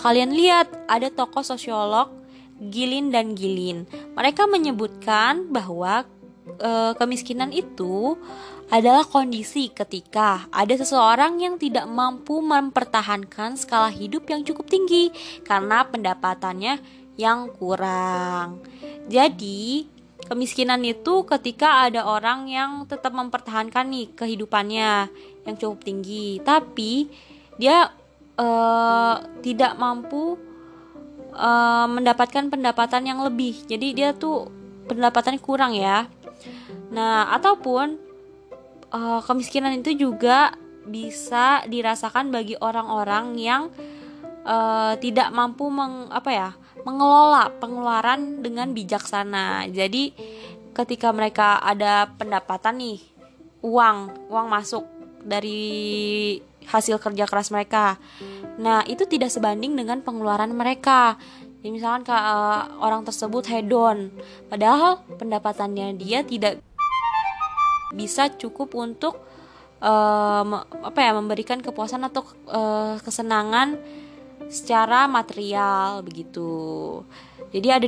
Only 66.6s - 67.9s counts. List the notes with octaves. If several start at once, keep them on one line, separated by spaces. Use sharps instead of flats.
D6
C6
A#5
A5
G5
D#6
D6